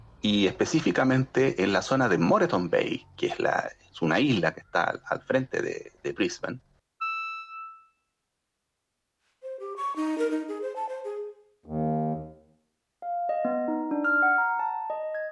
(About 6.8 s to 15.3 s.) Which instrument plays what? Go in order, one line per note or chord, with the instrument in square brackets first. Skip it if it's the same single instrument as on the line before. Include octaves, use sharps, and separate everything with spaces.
[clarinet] E6
[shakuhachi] C5
G4
C#6
D#4
A#4
D#4
G#4
C5
A5
C5
G#4
[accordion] D#2
[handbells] F5
D#5
B3
D#4
D4
F6
F#5
A#5
A5
D#5
G#6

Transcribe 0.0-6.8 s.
y específicamente en la zona de Moreton Bay, que es, una isla que está al, al frente de, de, Brisbane,